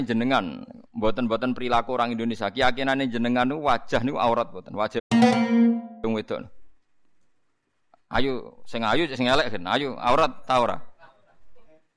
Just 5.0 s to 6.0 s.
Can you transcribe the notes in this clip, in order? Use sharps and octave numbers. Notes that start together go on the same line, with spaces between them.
A#3
B3
A#3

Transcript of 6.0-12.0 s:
wedok. Ayo sing ayu sing elek kan. Ayo aurat ta ora?